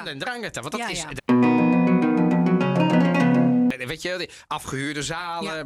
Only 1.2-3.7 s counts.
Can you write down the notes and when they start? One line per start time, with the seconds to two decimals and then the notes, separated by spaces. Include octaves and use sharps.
1.29 B2
1.43 D#3 B3
1.58 F2
1.72 F2
1.87 F#3
2.02 D#3
2.17 F2
2.31 F2
2.46 F#3
2.61 C#3 C#4
2.76 F2 D#4
2.90 F2 B3
3.00 F3 C#4
3.14 C#4
3.20 C#3 B3
3.34 F2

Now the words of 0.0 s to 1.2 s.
Van Den Drangheta. Want dat Ja, is, ja.